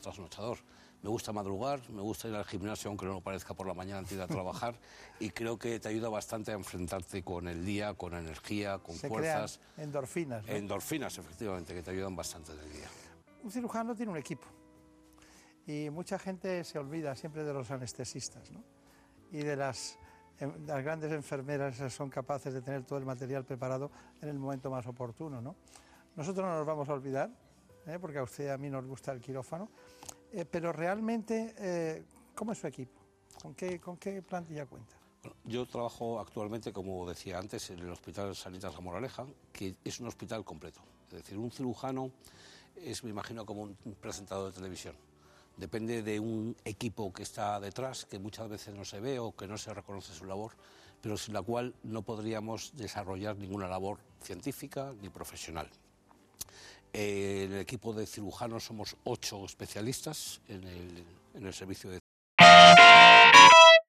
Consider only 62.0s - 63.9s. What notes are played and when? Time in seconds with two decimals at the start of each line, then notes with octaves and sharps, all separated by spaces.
62.40 F3 D#5 F5
62.79 A#4 C5
63.34 A#4 C#5 B5
63.51 E5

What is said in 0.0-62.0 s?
trasnochador. Me gusta madrugar, me gusta ir al gimnasio, aunque no lo parezca por la mañana antes de ir a trabajar, y creo que te ayuda bastante a enfrentarte con el día, con energía, con Se fuerzas. crean endorfinas. ¿no? Endorfinas, efectivamente, que te ayudan bastante del día. Un cirujano tiene un equipo y mucha gente se olvida siempre de los anestesistas ¿no? y de las, em, las grandes enfermeras que son capaces de tener todo el material preparado en el momento más oportuno. ¿no? Nosotros no nos vamos a olvidar, ¿eh? porque a usted y a mí nos gusta el quirófano, eh, pero realmente, eh, ¿cómo es su equipo? ¿Con qué, ¿Con qué plantilla cuenta? Yo trabajo actualmente, como decía antes, en el Hospital Sanitas La Moraleja, que es un hospital completo. Es decir, un cirujano es, me imagino, como un presentador de televisión. Depende de un equipo que está detrás, que muchas veces no se ve o que no se reconoce su labor, pero sin la cual no podríamos desarrollar ninguna labor científica ni profesional. Eh, en el equipo de cirujanos somos ocho especialistas en el, en el, servicio de